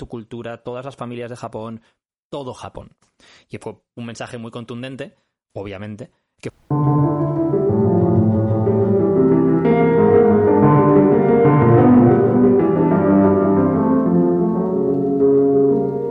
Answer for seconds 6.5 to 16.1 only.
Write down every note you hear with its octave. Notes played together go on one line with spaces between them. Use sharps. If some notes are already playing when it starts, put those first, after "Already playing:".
D3
D3
E4
E4
E4
G3
A2
F3
A2
A2
A2
A2
G3
G3
E3
C3
E3
E3
A#3
A#3
G#2
A#3
G#2
D4
D3
G3
G3
A#3
A#3
D3
A#2
B3
A#2
G3
B3
G3
E3
D4
G2
D4
G2
E3
C4
A3
C4
F3
F3
A3
F#3
C#3
C#3
C#3
C#3
C#3
G3
A#3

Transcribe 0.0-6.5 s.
tu cultura, todas las familias de Japón, todo Japón. Y fue un mensaje muy contundente, obviamente, que